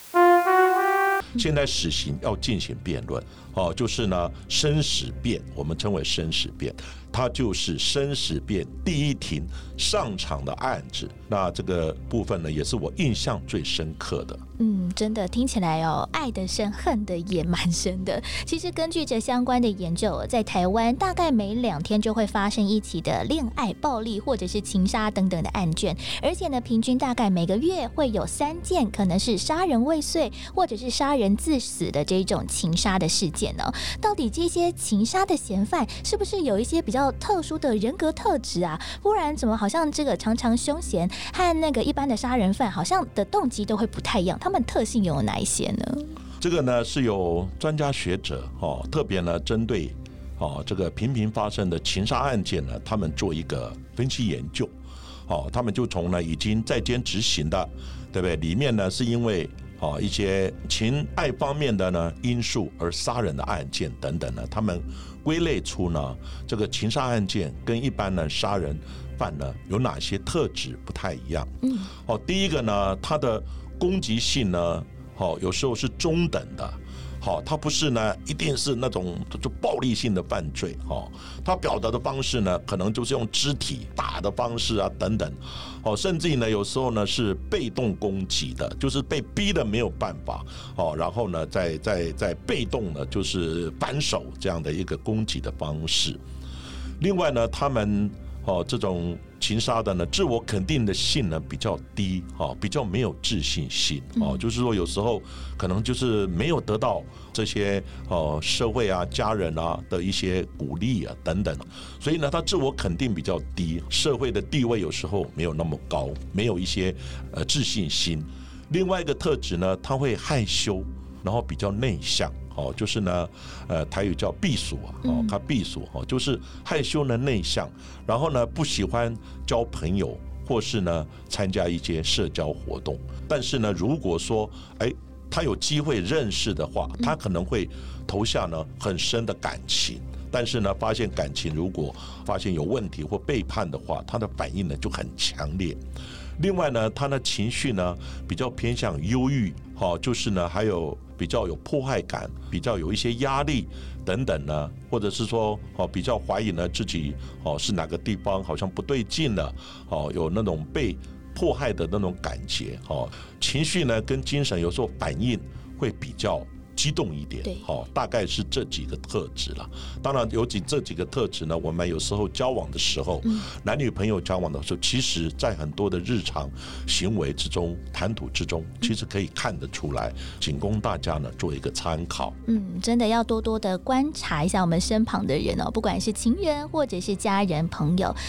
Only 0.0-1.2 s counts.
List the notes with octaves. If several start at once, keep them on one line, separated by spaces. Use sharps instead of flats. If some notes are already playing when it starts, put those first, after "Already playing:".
F4
F#4
G4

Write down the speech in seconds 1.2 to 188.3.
现在死刑要进行辩论，哦，就是呢生死辩，我们称为生死辩。它就是生死辩第一庭上场的案子，那这个部分呢，也是我印象最深刻的。嗯，真的听起来哦，爱的深，恨的也蛮深的。其实根据这相关的研究，在台湾大概每两天就会发生一起的恋爱暴力或者是情杀等等的案卷，而且呢，平均大概每个月会有三件可能是杀人未遂或者是杀人致死的这种情杀的事件呢。到底这些情杀的嫌犯是不是有一些比较？特殊的人格特质啊，不然怎么好像这个常常凶险和那个一般的杀人犯好像的动机都会不太一样？他们特性有哪一些呢？这个呢是有专家学者哦，特别呢针对哦这个频频发生的情杀案件呢，他们做一个分析研究。哦，他们就从呢已经在监执行的，对不对？里面呢是因为。啊，一些情爱方面的呢因素而杀人的案件等等呢，他们归类出呢这个情杀案件跟一般的杀人犯呢有哪些特质不太一样？嗯，哦，第一个呢，他的攻击性呢，哦有时候是中等的。好，他不是呢，一定是那种就暴力性的犯罪。哈，他表达的方式呢，可能就是用肢体打的方式啊，等等。哦，甚至呢，有时候呢是被动攻击的，就是被逼的没有办法。哦，然后呢，在在在被动呢，就是反手这样的一个攻击的方式。另外呢，他们哦这种。情杀的呢，自我肯定的性呢比较低，啊，比较没有自信心，哦，就是说有时候可能就是没有得到这些哦社会啊、家人啊的一些鼓励啊等等，所以呢，他自我肯定比较低，社会的地位有时候没有那么高，没有一些呃自信心。另外一个特质呢，他会害羞，然后比较内向。哦，就是呢，呃，台语叫避暑啊，哦，他避暑哦，就是害羞呢、内向，然后呢，不喜欢交朋友，或是呢，参加一些社交活动。但是呢，如果说，哎，他有机会认识的话，他可能会投下呢很深的感情。但是呢，发现感情如果发现有问题或背叛的话，他的反应呢就很强烈。另外呢，他的情绪呢比较偏向忧郁，好，就是呢还有比较有迫害感，比较有一些压力等等呢，或者是说哦比较怀疑呢自己哦是哪个地方好像不对劲了，哦有那种被迫害的那种感觉，哦情绪呢跟精神有时候反应会比较。激动一点，好，大概是这几个特质了。当然，有几这几个特质呢，我们有时候交往的时候，男女朋友交往的时候，其实在很多的日常行为之中、谈吐之中，其实可以看得出来，仅供大家呢做一个参考。嗯，真的要多多的观察一下我们身旁的人哦，不管是情人或者是家人朋友。